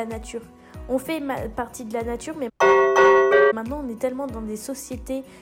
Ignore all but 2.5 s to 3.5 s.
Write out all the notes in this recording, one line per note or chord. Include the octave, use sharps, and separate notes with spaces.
G4 C5 E5 A#5 C#6
G4 C5 E5 A#5 C#6
G#4 C#5 E5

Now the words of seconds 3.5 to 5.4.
maintenant on est tellement dans des sociétés